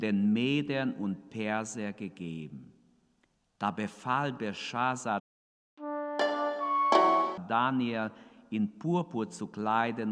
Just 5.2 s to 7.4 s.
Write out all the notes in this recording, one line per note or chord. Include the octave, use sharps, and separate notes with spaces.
D4
D5 F5
C#6
F#3 E4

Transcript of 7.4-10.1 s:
Daniel, in Purpur zu kleiden